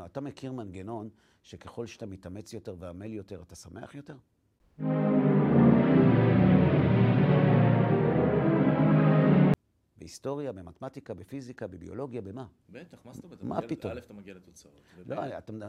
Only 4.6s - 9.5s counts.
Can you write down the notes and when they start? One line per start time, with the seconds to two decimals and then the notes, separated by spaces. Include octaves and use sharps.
4.77 D#3 G#3 C4
5.05 D3 G3 B3
5.34 E2 C#3 F3 A#3 D4
5.63 E3 G3 C4 E4
5.92 A#2 G3 B3
6.20 F2 D3 F#3
6.50 E2 C3 D#3
6.78 A#2 G3 B3
7.07 D3 F#3 A3 C#4
7.36 A#2 F3 A#3
7.66 D#3 G3 A#3
7.94 E2 C3 D#3 G#3 B3
8.23 D3 G3 C4 E4
8.51 D#3 G#3 C#4 E4
8.80 D#3 G#3 C4 D#4
9.10 D#2 D3 F#3